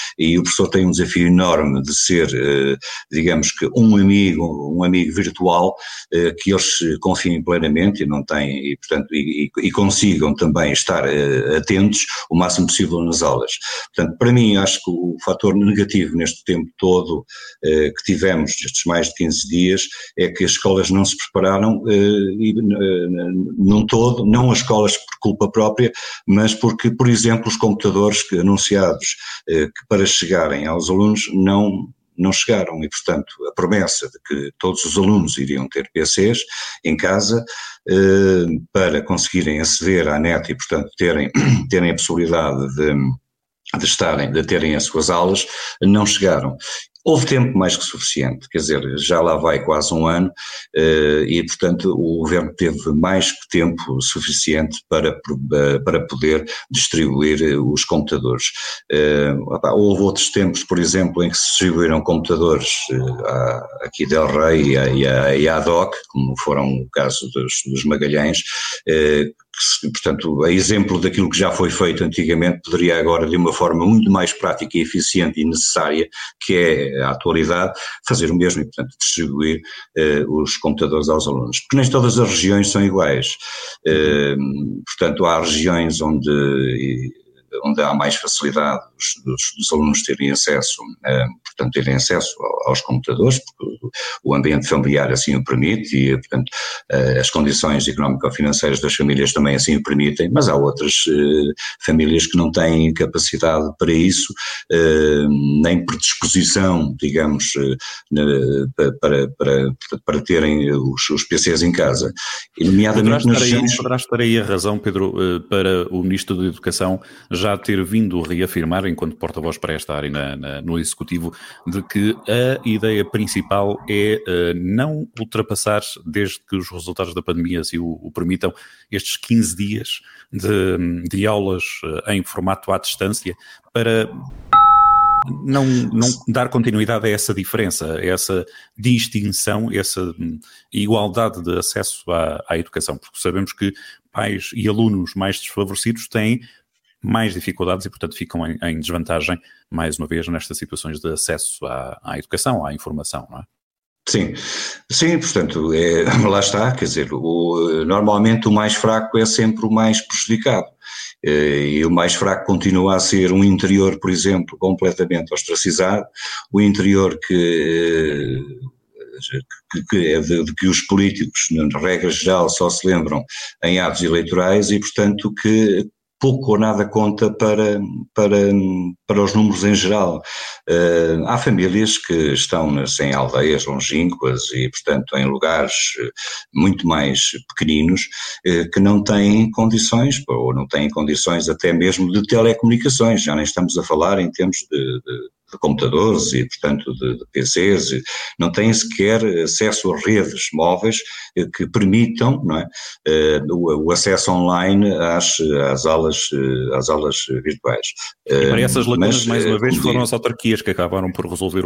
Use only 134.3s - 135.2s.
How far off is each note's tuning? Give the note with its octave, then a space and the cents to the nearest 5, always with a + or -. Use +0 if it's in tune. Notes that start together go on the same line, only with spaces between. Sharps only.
G#5 -15 E6 -20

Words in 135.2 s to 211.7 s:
não, não dar continuidade a essa diferença, a essa distinção, essa hum, igualdade de acesso à, à educação, porque sabemos que pais e alunos mais desfavorecidos têm mais dificuldades e, portanto, ficam em, em desvantagem, mais uma vez, nestas situações de acesso à, à educação, à informação, não é? Sim, sim, portanto, é, lá está, quer dizer, o, normalmente o mais fraco é sempre o mais prejudicado. Eh, e o mais fraco continua a ser um interior, por exemplo, completamente ostracizado, o interior que que, que, é de, de, que os políticos, na regra geral, só se lembram em atos eleitorais e, portanto, que pouco ou nada conta para, para, para os números em geral. Uh, há famílias que estão nas, em aldeias longínquas e, portanto, em lugares eh, muito mais pequeninos uh, que não têm condições, ou não têm condições até mesmo de telecomunicações, já nem estamos a falar em termos de, de de computadores e, portanto, de, de PCs, não têm sequer acesso a redes móveis eh, que permitam é, eh, o, o acesso online às, às, aulas, eh, às aulas virtuais. E para essas lacunas, Mas, mais uma vez, foram as autarquias que acabaram por resolver